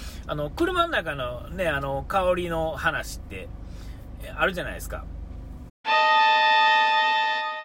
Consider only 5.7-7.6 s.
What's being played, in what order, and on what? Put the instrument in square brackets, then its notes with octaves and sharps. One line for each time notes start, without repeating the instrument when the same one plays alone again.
[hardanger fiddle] D#5 A5